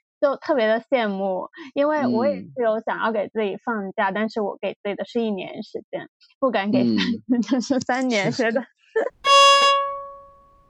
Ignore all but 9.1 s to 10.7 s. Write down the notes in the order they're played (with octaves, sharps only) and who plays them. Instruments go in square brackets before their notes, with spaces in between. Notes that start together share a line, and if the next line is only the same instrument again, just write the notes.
[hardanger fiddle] C#5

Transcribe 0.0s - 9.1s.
就特别的羡慕，因为我也是有想要给自己放假，但是我给自己的是一年时间，不敢给就是三年，觉得。